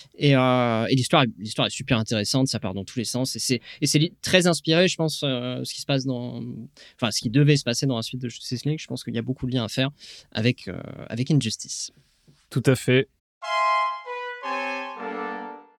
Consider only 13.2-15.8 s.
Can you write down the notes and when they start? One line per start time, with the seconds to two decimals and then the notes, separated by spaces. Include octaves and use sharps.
13.43 E5 F5 G#5 C6
14.05 B4
14.43 C4 G4 C#5 G#5 A5 C6
14.97 G3 A#3 B3 D4 A4